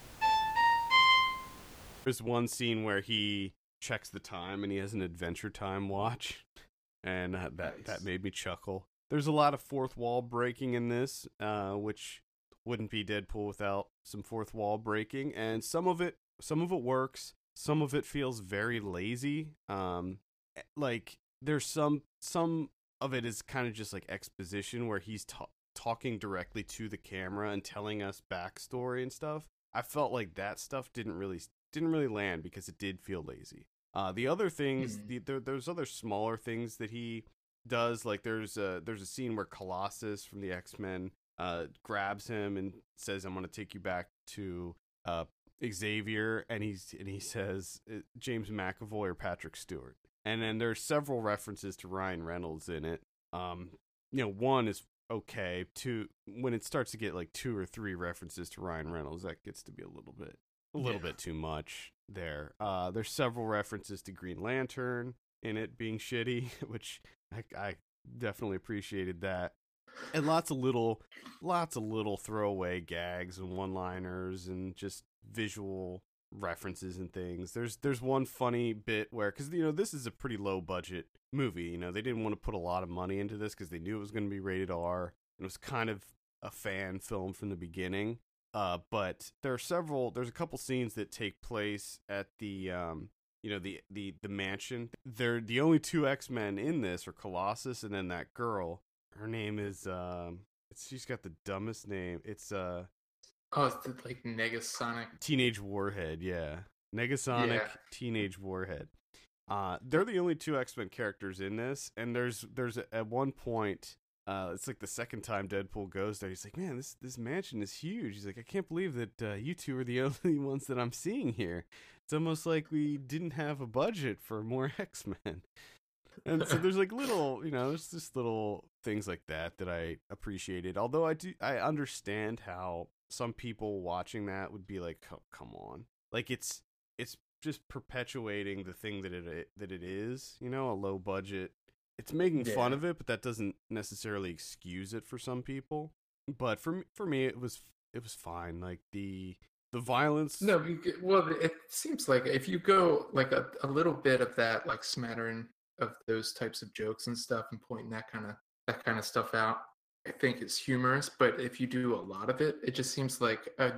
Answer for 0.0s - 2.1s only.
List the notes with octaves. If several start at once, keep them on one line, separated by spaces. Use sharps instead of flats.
A5
A#5
C6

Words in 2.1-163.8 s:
is one scene where he checks the time and he has an Adventure Time watch, and uh, that Nice. that made me chuckle. There's a lot of fourth wall breaking in this, uh, which wouldn't be Deadpool without some fourth wall breaking, and some of it some of it works. Some of it feels very lazy. Um, like there's some some of it is kind of just like exposition where he's ta- talking directly to the camera and telling us backstory and stuff. I felt like that stuff didn't really didn't really land because it did feel lazy. Uh, the other things, Mhm. the, there, there's other smaller things that he does. Like there's a there's a scene where Colossus from the X Men uh, grabs him and says, "I'm going to take you back to uh, Xavier," and he's and he says uh, James McAvoy or Patrick Stewart. And then there's several references to Ryan Reynolds in it. Um, you know, one is okay. Two, when it starts to get like two or three references to Ryan Reynolds, that gets to be a little bit, a little Yeah. bit too much there. Uh, there's several references to Green Lantern in it being shitty, which I, I definitely appreciated that. And lots of little, lots of little throwaway gags and one-liners and just visual references and things. There's there's one funny bit where cuz you know this is a pretty low budget movie, you know, they didn't want to put a lot of money into this cuz they knew it was going to be rated R. It was kind of a fan film from the beginning. Uh but there are several there's a couple scenes that take place at the um you know the the the mansion. They're the only two X-Men in this are Colossus and then that girl. Her name is um it's, she's got the dumbest name. It's uh Oh, it's like Negasonic. Teenage Warhead, yeah. Negasonic Yeah. Teenage Warhead. Uh they're the only two X-Men characters in this and there's there's a, at one point uh it's like the second time Deadpool goes there he's like, "Man, this this mansion is huge." He's like, "I can't believe that uh, you two are the only ones that I'm seeing here. It's almost like we didn't have a budget for more X-Men." And so there's like little, you know, there's just little things like that that I appreciated. Although I do I understand how some people watching that would be like, "Oh, come on." Like it's it's just perpetuating the thing that it that it is, you know, a low budget. It's making fun of it, but that doesn't necessarily excuse it for some people. But for me, for me it was it was fine. Like the the violence No, well, it seems like if you go like a, a little bit of that, like smattering of those types of jokes and stuff, and pointing that kind of that kind of stuff out, I think it's humorous. But if you do a lot of it, it just seems like uh,